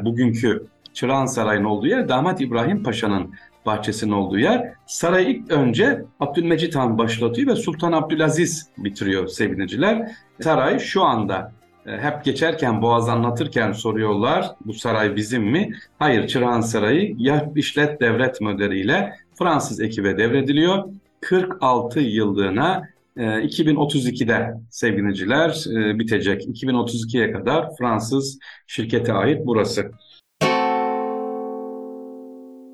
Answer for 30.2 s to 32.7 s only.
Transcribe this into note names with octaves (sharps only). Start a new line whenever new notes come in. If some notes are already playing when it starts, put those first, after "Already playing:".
A3 C4 F#4 A4